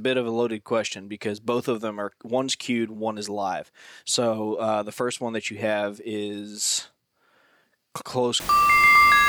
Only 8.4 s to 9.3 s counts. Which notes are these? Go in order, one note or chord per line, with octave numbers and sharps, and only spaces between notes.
D6
C7
C7
D6
G#6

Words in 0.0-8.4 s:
bit of a loaded question because both of them are one's queued, one is live. So uh, the first one that you have is close